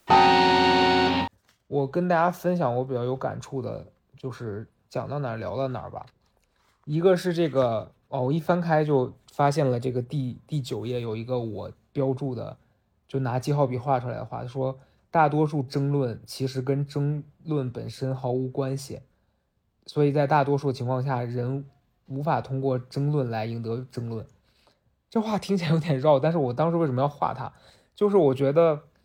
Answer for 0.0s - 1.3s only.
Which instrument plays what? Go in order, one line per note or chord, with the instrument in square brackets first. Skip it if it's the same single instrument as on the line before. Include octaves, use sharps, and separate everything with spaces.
[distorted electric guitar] F2 C#4 [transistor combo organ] F#4 [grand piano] G5 A5 D#6 [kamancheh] A#5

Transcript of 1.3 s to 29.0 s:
我跟大家分享我比较有感触的，就是讲到哪儿聊到哪儿吧。一个是这个哦，我一翻开就发现了这个第第九页有一个我标注的，就拿记号笔画出来的话，说大多数争论其实跟争论本身毫无关系，所以在大多数情况下，人无法通过争论来赢得争论。这话听起来有点绕，但是我当时为什么要画它？就是我觉得